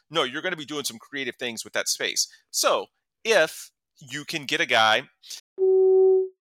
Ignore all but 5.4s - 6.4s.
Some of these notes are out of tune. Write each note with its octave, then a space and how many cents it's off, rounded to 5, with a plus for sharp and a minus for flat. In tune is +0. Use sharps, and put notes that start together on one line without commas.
F#4 +40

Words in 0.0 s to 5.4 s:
no you're going to be doing some creative things with that space so if you can get a guy